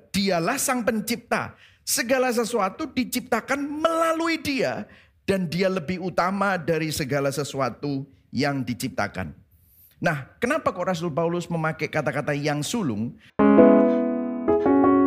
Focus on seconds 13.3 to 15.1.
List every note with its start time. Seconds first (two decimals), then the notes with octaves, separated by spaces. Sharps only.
13.39 G#3 C#4
13.57 B3 E4
14.48 E4 G#4
14.66 C#4 F#4
14.84 C#4 F#4